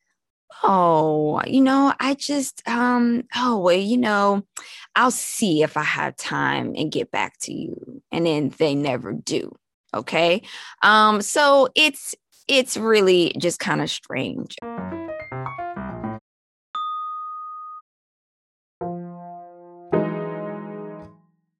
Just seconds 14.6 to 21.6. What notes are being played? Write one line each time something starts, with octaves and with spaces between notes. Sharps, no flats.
A#3
F#2
E4
D#5
C7
C3
C#6
F4
C2
A#1
A2
D#6
F3
E3 F#3 G#3 D#4